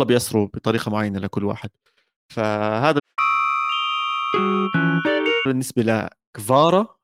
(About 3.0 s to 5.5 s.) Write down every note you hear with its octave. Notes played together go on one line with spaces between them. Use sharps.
C#6 D#6 E6 D7
F7 G7
G3 F#4 G#4
E3 F3 C#4 F#6
D#4 G4 A4 D5
A#4 C#7 F7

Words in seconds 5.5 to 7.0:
بالنسبة لكفارا